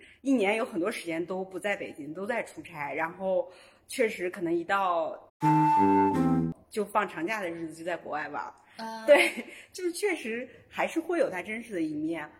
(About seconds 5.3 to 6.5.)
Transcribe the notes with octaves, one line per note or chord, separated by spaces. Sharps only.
D#3 A5
G2
E2 C4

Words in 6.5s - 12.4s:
就放长假的日子就在国外玩。呃，对，就是确实还是会有他真实的一面。